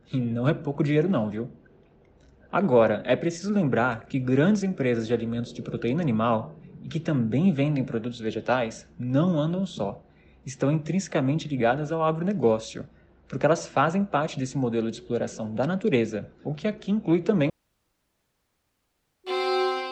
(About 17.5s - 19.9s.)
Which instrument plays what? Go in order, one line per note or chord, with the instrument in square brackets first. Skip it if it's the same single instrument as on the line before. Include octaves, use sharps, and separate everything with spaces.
[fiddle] C4 [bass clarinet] F#4